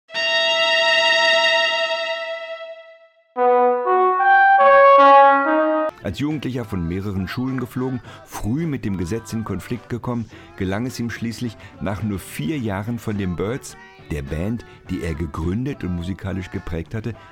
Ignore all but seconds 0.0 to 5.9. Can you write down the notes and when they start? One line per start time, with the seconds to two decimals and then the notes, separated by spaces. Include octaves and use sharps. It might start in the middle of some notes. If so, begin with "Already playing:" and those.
0.15 E5 A#5
3.37 B3
3.86 F#4
4.19 G5
4.59 C#5
4.98 C#4
5.46 D#4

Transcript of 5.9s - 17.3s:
Als Jugendlicher von mehreren Schulen geflogen, früh mit dem Gesetz in Konflikt gekommen, gelang es ihm schließlich nach nur vier Jahren von den Birds, der Band, die er gegründet und musikalisch geprägt hatte,